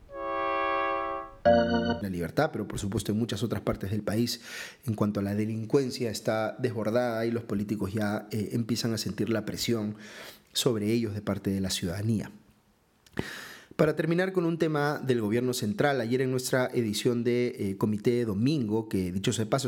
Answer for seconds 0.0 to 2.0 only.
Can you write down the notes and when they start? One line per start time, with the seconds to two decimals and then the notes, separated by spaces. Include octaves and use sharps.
0.11 E4 G4 C#5
1.45 F2 A#3 D5 F5 F#6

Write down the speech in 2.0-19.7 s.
La Libertad, pero por supuesto en muchas otras partes del país, en cuanto a la delincuencia, está desbordada y los políticos ya empiezan a sentir la presión sobre ellos de parte de la ciudadanía. Para terminar con un tema del gobierno central, ayer en nuestra edición de eh, Comité de Domingo, que dicho sea paso